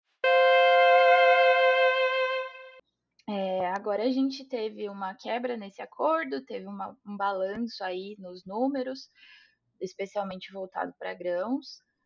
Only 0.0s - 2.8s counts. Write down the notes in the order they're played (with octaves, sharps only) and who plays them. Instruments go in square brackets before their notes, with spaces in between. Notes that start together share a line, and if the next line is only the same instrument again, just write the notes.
[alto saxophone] C5 [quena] F5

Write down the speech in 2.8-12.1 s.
É, agora a gente teve uma quebra nesse acordo, teve uma, um balanço aí nos números, especialmente voltado para grãos,